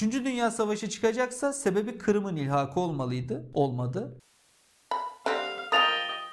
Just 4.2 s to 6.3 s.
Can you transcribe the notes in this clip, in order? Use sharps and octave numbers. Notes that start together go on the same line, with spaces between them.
B5
D3 G3 C4 F5
F3 F4 A#4 D#5 G5 D#6 A6 F7